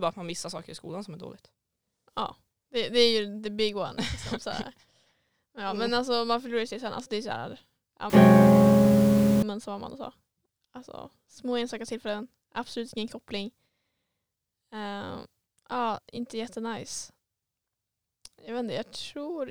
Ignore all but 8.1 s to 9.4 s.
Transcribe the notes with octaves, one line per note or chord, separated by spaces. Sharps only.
F#2 C3 G#3 C5 C#5 G5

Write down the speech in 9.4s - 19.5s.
men som Amanda sa. Alltså, små enstaka tillfällen, absolut ingen koppling. Ehm, ja, inte jättenice. Jag vet inte, jag tror